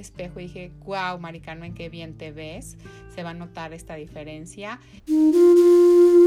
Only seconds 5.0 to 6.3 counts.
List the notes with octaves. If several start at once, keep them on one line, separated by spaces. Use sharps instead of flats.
D#4
F4
F4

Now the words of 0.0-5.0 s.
espejo y dije, wow, Maricano, en qué bien te ves, se va a notar esta diferencia,